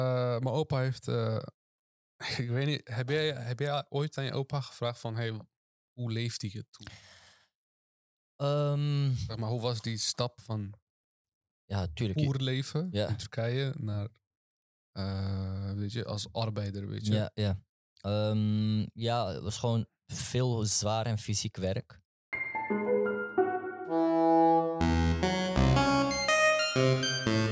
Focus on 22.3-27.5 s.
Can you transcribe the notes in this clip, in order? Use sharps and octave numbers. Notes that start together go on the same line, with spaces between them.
C7
A5
G#3
B4
F6
F#4
E3
E2
F#3
C2
C#4
C7
D#5
F6
C3
G6
A2